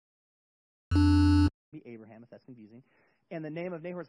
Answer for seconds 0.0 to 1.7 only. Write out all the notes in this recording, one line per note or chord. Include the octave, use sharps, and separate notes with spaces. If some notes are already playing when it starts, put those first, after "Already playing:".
F2 D4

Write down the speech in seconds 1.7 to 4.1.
to be Abraham, if that's confusing. And the name of Nahor's